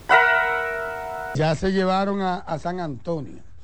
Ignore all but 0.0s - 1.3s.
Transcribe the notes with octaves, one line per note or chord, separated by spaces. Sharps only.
A#4 E5 F#5 B5